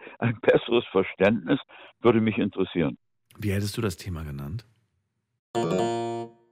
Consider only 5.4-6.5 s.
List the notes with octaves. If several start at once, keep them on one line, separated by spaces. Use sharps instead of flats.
A#2
E2
F#2
A#2